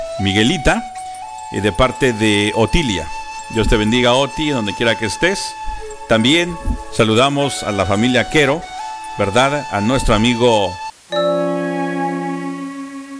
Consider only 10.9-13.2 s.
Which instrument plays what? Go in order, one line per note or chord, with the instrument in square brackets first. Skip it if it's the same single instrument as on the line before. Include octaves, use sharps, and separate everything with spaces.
[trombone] F3 [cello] C#4 [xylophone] D5 E6 [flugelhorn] G#5